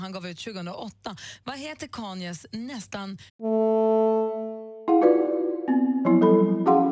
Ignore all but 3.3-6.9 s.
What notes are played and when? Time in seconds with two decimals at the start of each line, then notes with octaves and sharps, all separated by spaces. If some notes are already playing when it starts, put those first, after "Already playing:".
3.42 A3
4.88 E4 G#4 F5 F#5
5.01 D#4 F4 F#4 B4 D5
5.68 B3 C4
6.05 F3 F#3 B3 E4
6.21 G3 A4 B5
6.66 C#4 F#4 G#4 F5 F#5 C6